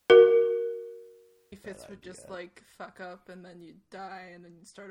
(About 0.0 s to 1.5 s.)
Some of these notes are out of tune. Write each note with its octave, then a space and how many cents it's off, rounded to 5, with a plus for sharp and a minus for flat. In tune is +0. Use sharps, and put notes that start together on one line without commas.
F#4 +0 A#4 +0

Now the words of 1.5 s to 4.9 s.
love Fitz would just like fuck up and then you'd die and then you'd start